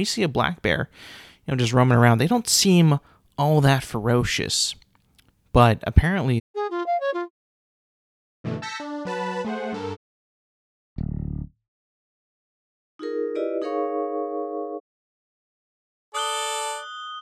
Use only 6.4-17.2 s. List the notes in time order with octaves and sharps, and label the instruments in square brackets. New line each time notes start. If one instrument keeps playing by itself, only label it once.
[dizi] G#4
F4
F5
C#5
F4
[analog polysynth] G2 B2 D3 E3 A3
A5 E6 G6 A#6 B6 C#7
D4
F#3 B4 A5 B5
A3 G#4 C5 F#5
G2 A4 A#4
[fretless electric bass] D1
[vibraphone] D#4 F4 G#4 A#4
E4 F4 G4 B4 D5 D#5
D#4 G#4 A#4 C#5 F5 C#6
[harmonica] A4 D5 [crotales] D#6 F#6 G7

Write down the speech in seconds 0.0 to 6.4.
you see a black bear, you know, just roaming around, they don't seem all that ferocious. But apparently